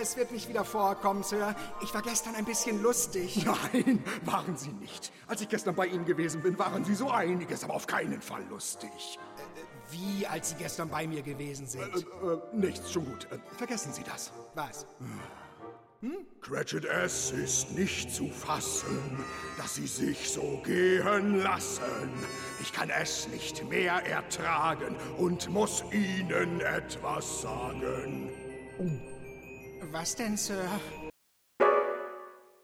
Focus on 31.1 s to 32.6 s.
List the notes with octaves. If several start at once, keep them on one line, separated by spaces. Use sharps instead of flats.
F#4 G#4 B4 C#5 D5 E5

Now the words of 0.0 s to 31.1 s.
Es wird nicht wieder vorkommen, Sir. Ich war gestern ein bisschen lustig. Nein, waren Sie nicht. Als ich gestern bei Ihnen gewesen bin, waren Sie so einiges, aber auf keinen Fall lustig. Wie, als Sie gestern bei mir gewesen Äh, sind? äh, nichts, schon gut. Äh, vergessen Sie das. Was? Cratchit, es ist nicht zu fassen, dass Sie sich so gehen lassen. Ich kann es nicht mehr ertragen und muss Ihnen etwas sagen. Was denn, Sir?